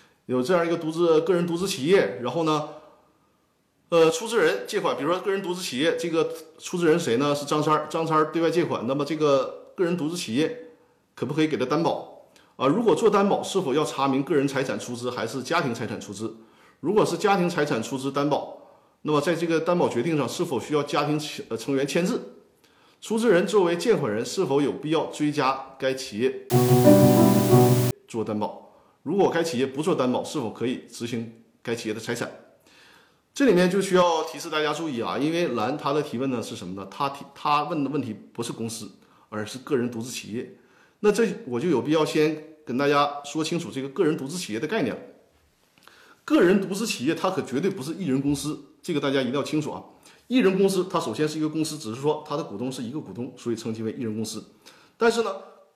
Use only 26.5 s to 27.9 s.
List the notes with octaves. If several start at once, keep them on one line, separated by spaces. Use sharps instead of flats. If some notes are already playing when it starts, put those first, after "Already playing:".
B2 F#4
B2
G3 D4
B2
G3 E4
G3
B2 F#4
B2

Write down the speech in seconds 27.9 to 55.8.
做担保？如果该企业不做担保，是否可以执行该企业的财产？这里面就需要提示大家注意啊，因为蓝他的提问呢是什么呢？他提他问的问题不是公司，而是个人独资企业。那这我就有必要先跟大家说清楚这个个人独资企业的概念。个人独资企业它可绝对不是一人公司，这个大家一定要清楚啊。一人公司它首先是一个公司，只是说它的股东是一个股东，所以称其为一人公司。但是呢，